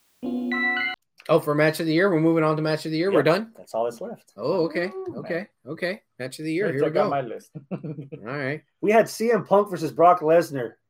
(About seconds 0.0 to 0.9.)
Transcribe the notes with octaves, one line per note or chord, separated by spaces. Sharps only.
B3 C#4 F4
F#5 C6 E6 B6
F#5 F#6 C7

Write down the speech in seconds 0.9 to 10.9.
Oh, for match of the year, we're moving on to match of the year. We're done. That's all that's left. Oh, okay, okay, okay. Match of the year. Here we go. my list. All right. We had CM Punk versus Brock Lesnar